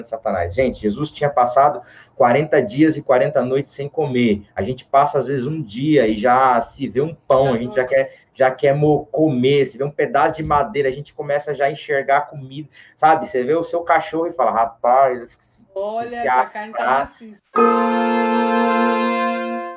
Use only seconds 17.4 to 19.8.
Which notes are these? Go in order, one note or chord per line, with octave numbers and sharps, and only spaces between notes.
A#3 F4 A4 A#4 C5 D#6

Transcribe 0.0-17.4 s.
Satanás. Gente, Jesus tinha passado 40 dias e 40 noites sem comer. A gente passa às vezes um dia e já se vê um pão, a gente já quer já quer comer, se vê um pedaço de madeira, a gente começa já a enxergar comida, sabe? Você vê o seu cachorro e fala, rapaz, olha, essa carne tá macia.